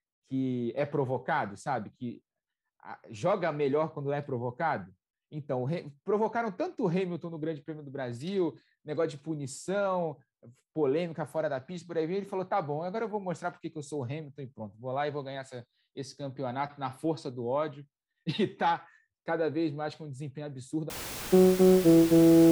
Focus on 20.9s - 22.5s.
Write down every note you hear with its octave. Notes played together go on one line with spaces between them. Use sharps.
F#3
F#3
E3
E3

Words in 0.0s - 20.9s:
que é provocado, sabe? Que joga melhor quando é provocado? Então, provocaram tanto o Hamilton no Grande Prêmio do Brasil, negócio de punição, polêmica fora da pista, por aí ele falou: tá bom, agora eu vou mostrar porque que eu sou o Hamilton e pronto, vou lá e vou ganhar essa, esse campeonato na força do ódio. E tá cada vez mais com um desempenho absurdo.